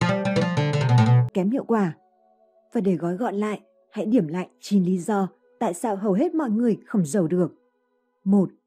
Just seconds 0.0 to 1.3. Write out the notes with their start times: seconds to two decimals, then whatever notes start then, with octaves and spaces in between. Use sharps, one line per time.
0.01 F3
0.09 G3
0.25 G3
0.36 E3
0.41 F3
0.57 D3
0.73 D3
0.81 C3
0.89 B2
0.98 A2
1.06 B2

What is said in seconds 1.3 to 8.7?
kém hiệu quả. Và để gói gọn lại, hãy điểm lại 9 lý do tại sao hầu hết mọi người không giàu được. 1.